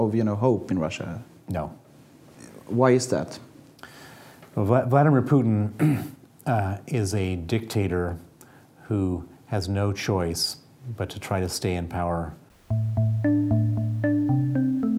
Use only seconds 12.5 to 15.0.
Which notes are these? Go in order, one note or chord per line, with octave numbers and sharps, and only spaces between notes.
A2
A2
D4
A2
A2
D4
C3
C4
A3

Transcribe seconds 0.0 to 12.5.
of, you know hope in Russia? No. Why is that? Well, Vladimir Putin uh, is a dictator who has no choice but to try to stay in power